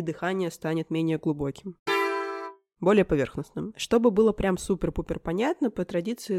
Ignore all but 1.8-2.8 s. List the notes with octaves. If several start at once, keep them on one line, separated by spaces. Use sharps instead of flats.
E4 G4 A4